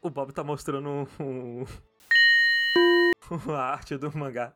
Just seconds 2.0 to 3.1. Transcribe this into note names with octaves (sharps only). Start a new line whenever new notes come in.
A#6 F#7
F4